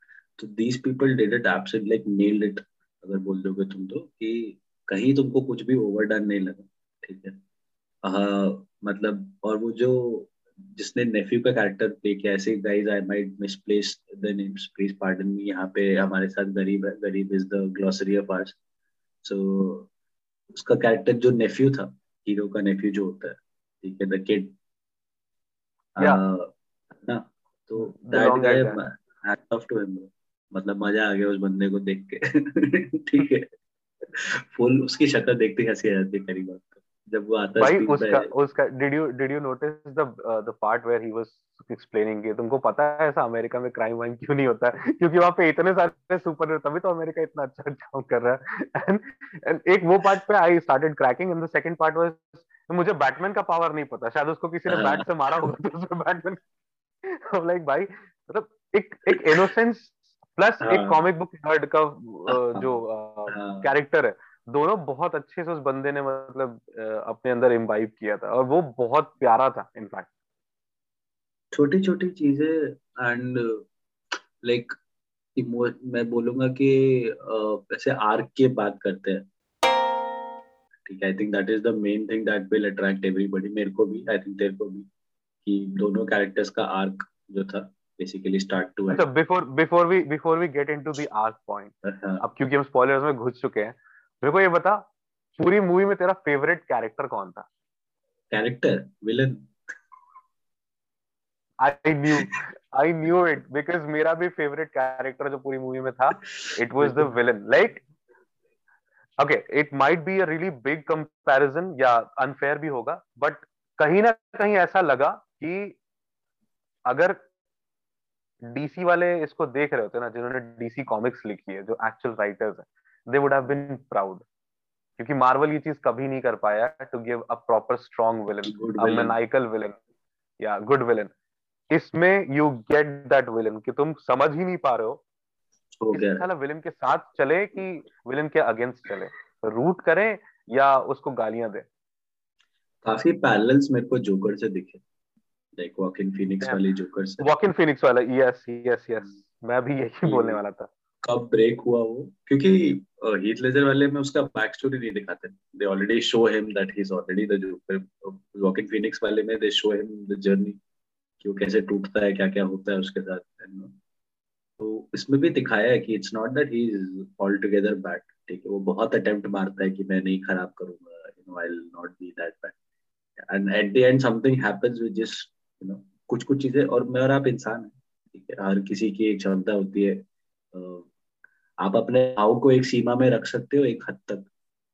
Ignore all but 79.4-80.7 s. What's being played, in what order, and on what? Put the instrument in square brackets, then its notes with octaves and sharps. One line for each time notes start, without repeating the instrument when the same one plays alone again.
[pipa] A#3 C4 A#4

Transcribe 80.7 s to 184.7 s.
ठीक है? I think that is the main thing that will attract everybody मेरे को भी आई थिंक तेरे को भी कि दोनों कैरेक्टर्स का आर्क जो था बेसिकली स्टार्ट टू अच्छा before before we before we get into the arc point अब क्योंकि हम स्पॉयलर्स में घुस चुके हैं मेरे को ये बता पूरी मूवी में तेरा फेवरेट कैरेक्टर कौन था? Character villain I knew I knew it because मेरा भी फेवरेट कैरेक्टर जो पूरी मूवी में था it was the villain like okay it might be a really big comparison या अनफेयर भी होगा बट कहीं ना कहीं ऐसा लगा कि अगर डीसी वाले इसको देख रहे होते ना जिन्होंने डीसी कॉमिक्स लिखी है जो एक्चुअल राइटर्स है they would have been proud क्योंकि मार्वल ये चीज़ कभी नहीं कर पाया to give a proper strong villain maniacal villain या गुड विलन इसमें यू गेट दैट विलन कि तुम समझ ही नहीं पा रहे हो साला विलन के साथ चले कि विलन के अगेंस्ट चले। तो रूट करें या उसको गालियाँ दे। काफ़ी पैरेलल्स मेरे को जोकर से दिखे। लाइक वॉकिन फिनिक्स वाली जोकर से। वॉकिन फिनिक्स वाला यस यस यस मैं भी यही बोलने वाला था। कब ब्रेक हुआ वो? क्योंकि हीथ लेजर वाले में उसका बैक स्टोरी नहीं दिखाते। They already show him that he is already the Joker walking Phoenix वाले में they show him the journey कि वो कैसे टूटता है क्या क्या होता है उसके साथ तो इसमें भी दिखाया है कि it's not that he is altogether bad ठीक है? वो बहुत अटेम्प्ट मारता है कि मैं नहीं खराब करूँगा you know I will not be that bad and at the end something happens with just you know कुछ कुछ चीज़ें, और मैं और आप इंसान है, ठीक है? हर किसी की एक क्षमता होती है आप अपने भाव को एक सीमा में रख सकते हो एक हद तक।